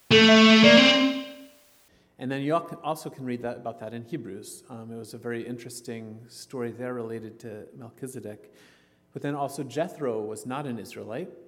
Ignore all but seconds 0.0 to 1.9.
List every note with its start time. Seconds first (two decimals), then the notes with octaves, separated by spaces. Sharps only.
0.11 A3 A4
0.28 E5
0.63 A#3 D5
0.77 C4